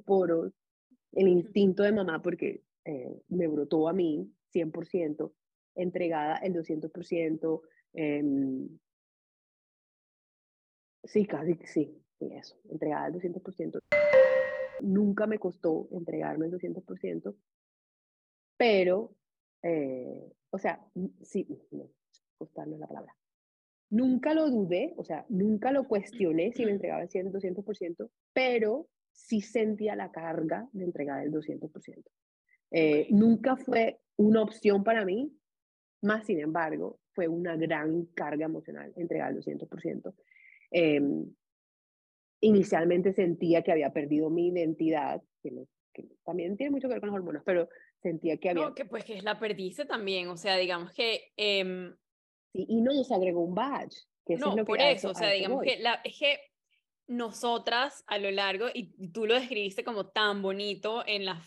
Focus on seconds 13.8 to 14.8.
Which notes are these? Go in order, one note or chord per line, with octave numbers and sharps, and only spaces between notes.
D5
C5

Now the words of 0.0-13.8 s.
poros el instinto de mamá, porque eh, me brotó a mí 100%, entregada el 200%, eh, em, Sí, casi sí, sí, eso, entregada al 200%.